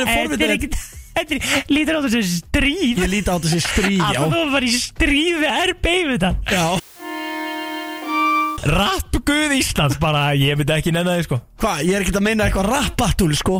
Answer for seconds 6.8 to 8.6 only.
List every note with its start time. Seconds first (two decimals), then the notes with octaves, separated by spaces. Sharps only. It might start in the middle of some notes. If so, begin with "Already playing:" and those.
6.99 D#4 F4
8.04 D#4 D6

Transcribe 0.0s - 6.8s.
er forvitið lítur á þessu stríð. Ég líti á þetta sé strí, Að já þú var í stríð við RB við þetta Já.